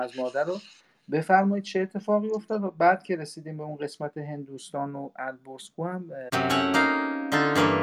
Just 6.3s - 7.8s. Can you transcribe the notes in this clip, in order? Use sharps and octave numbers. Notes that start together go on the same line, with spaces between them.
F#2 C3 F#3
A3 C#4 E4 C#5 F#5
A#3 D#4 F5 A#5
D3 D#4 F4 A4
G2 E3 A#3 B4 C#5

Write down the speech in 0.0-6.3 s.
از مادر رو بفرمایید چه اتفاقی افتاد و بعد که رسیدیم به اون قسمت هندوستان و البرزکو هم